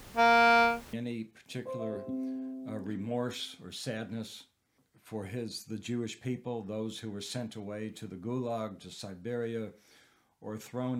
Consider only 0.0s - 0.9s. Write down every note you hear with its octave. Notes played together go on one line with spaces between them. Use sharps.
A#3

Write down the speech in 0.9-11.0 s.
any particular uh, remorse or sadness for his the Jewish people, those who were sent away to the Gulag, to Siberia, or thrown